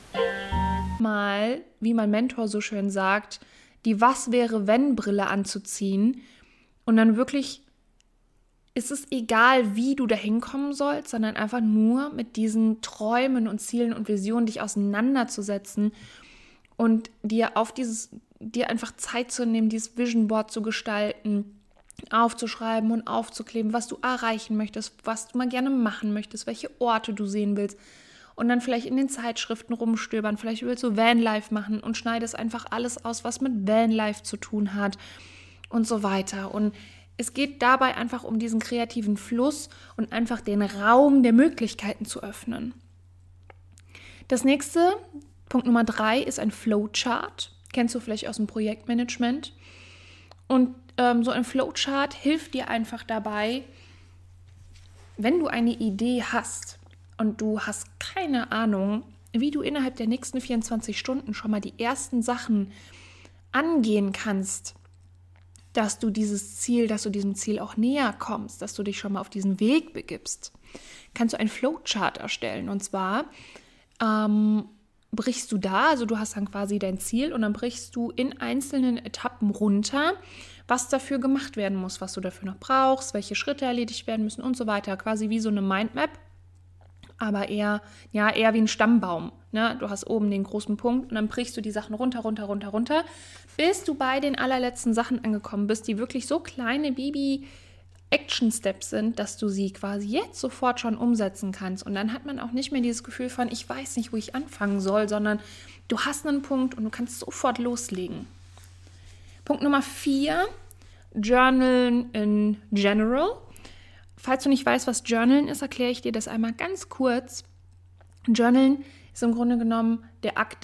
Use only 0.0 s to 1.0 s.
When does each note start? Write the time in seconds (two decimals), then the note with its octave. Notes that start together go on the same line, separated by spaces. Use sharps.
0.14 G3 A#4 C5 F5
0.52 D#2 C3 F#3 A#5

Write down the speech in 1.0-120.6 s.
mal, wie mein Mentor so schön sagt, die Was wäre wenn Brille anzuziehen und dann wirklich ist es egal, wie du dahin kommen sollst, sondern einfach nur mit diesen Träumen und Zielen und Visionen dich auseinanderzusetzen und dir auf dieses, dir einfach Zeit zu nehmen, dieses Vision Board zu gestalten, aufzuschreiben und aufzukleben, was du erreichen möchtest, was du mal gerne machen möchtest, welche Orte du sehen willst. Und dann vielleicht in den Zeitschriften rumstöbern, vielleicht willst du Vanlife machen und schneidest einfach alles aus, was mit Vanlife zu tun hat und so weiter. Und es geht dabei einfach um diesen kreativen Fluss und einfach den Raum der Möglichkeiten zu öffnen. Das nächste, Punkt Nummer drei, ist ein Flowchart. Kennst du vielleicht aus dem Projektmanagement? Und ähm, so ein Flowchart hilft dir einfach dabei, wenn du eine Idee hast und du hast keine Ahnung, wie du innerhalb der nächsten 24 Stunden schon mal die ersten Sachen angehen kannst, dass du dieses Ziel, dass du diesem Ziel auch näher kommst, dass du dich schon mal auf diesen Weg begibst, kannst du einen Flowchart erstellen. Und zwar ähm, brichst du da, also du hast dann quasi dein Ziel und dann brichst du in einzelnen Etappen runter, was dafür gemacht werden muss, was du dafür noch brauchst, welche Schritte erledigt werden müssen und so weiter. Quasi wie so eine Mindmap, aber eher, ja, eher wie ein Stammbaum. Ne? Du hast oben den großen Punkt und dann brichst du die Sachen runter, runter, runter, runter, bis du bei den allerletzten Sachen angekommen bist, die wirklich so kleine Baby Action Steps sind, dass du sie quasi jetzt sofort schon umsetzen kannst. Und dann hat man auch nicht mehr dieses Gefühl von, ich weiß nicht, wo ich anfangen soll, sondern du hast einen Punkt und du kannst sofort loslegen. Punkt Nummer vier, Journalen in General. Falls du nicht weißt, was Journalen ist, erkläre ich dir das einmal ganz kurz. Journalen ist im Grunde genommen der Akt